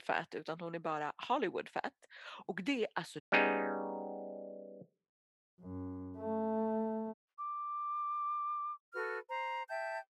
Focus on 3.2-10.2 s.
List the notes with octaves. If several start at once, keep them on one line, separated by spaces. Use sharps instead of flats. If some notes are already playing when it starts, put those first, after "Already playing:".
G3 B3 C#4 D#4 G#4
F#2
A3
D6
F#4 A4 B4 F6
C5 A#5
E5 G5 A5 G6